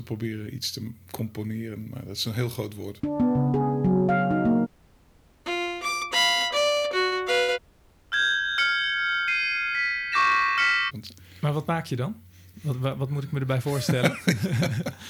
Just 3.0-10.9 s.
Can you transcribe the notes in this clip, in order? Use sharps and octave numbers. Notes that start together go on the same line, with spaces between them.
D4
B3
C#3
G#4
F#3
F5
D#4
A#3
F4
D6
F5 B5
D5
F#4
B4 F5
F6 G6 G#6
F6 C#7
C7 D#7
B6
C#6 D6 G6 A#6 E7
F6 B6 C#7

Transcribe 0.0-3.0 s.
proberen iets te componeren. Maar dat is een heel groot woord.